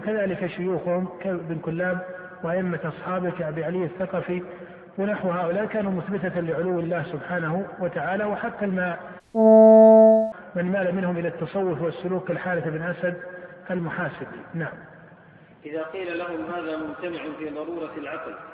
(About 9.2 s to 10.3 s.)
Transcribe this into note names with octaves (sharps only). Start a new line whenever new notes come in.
A3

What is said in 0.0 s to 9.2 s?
وكذلك شيوخهم كابن كلاب وأئمة أصحابه كأبي علي الثقفي ونحو هؤلاء كانوا مثبتة لعلو الله سبحانه وتعالى وحتى ما